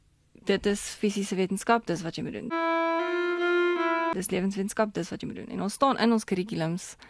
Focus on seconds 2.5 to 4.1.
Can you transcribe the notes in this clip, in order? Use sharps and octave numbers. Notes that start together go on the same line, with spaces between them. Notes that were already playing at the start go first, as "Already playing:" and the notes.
Already playing: E4
F4
F4
E4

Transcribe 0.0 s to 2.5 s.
dit is fisiese wetenskap, dis wat jy moet doen.